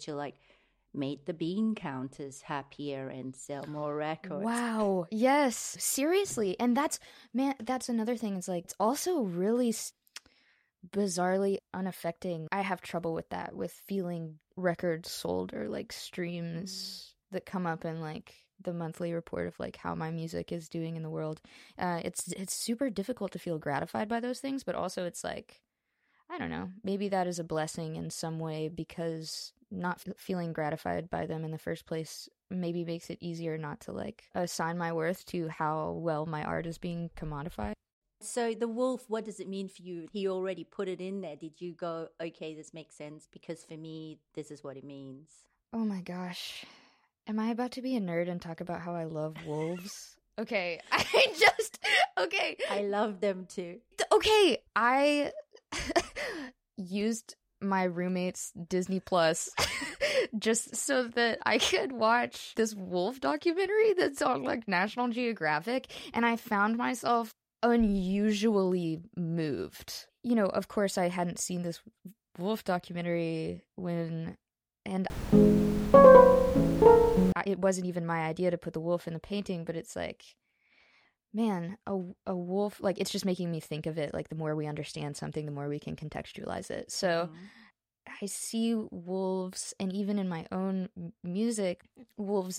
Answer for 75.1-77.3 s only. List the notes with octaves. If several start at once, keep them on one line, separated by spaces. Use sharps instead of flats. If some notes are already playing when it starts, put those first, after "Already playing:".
E3 G#3 C4
F#3 A#3 C#4 C#5
C5
B4
E3 A3 C#4
A4
A#4
F#3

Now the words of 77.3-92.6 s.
I, it wasn't even my idea to put the wolf in the painting, but it's like man, a, a wolf, like it's just making me think of it. Like the more we understand something, the more we can contextualize it. So mm-hmm. I see wolves, and even in my own music, wolves